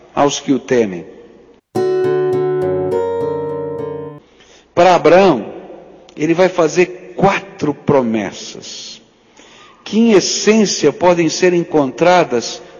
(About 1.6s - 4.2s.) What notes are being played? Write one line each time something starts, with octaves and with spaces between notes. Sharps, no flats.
D3 F#4
D3
D3
F#2
F#2 A#4
D3
F#2
D3